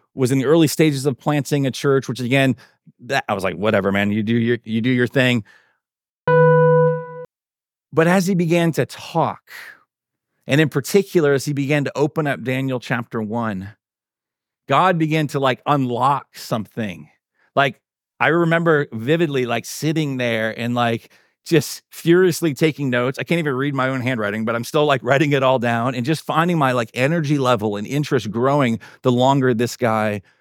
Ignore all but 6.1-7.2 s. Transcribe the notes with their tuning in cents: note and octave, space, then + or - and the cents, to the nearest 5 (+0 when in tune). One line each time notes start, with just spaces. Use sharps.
D#3 +0 B4 +0